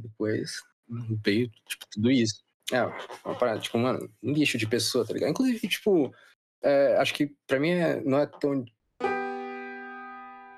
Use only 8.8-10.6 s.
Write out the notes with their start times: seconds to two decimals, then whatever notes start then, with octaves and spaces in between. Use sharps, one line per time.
9.00 B3 G4